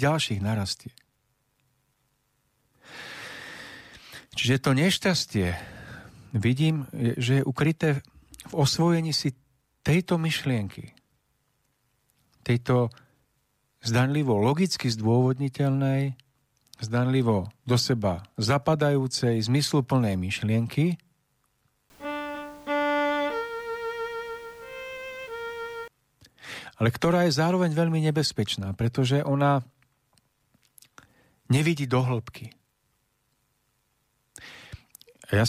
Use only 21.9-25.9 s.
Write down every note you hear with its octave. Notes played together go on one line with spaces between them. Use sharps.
D4
D4
A#4
C5
A#4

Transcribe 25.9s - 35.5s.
ale ktorá je zároveň veľmi nebezpečná, pretože ona nevidí do hĺbky. Ja